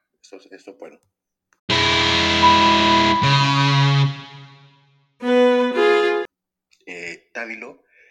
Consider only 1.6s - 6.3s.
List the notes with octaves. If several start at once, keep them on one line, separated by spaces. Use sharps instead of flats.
G#3 E4
B5
C#3
B3 B4
F4 G#4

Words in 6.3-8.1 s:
Eh,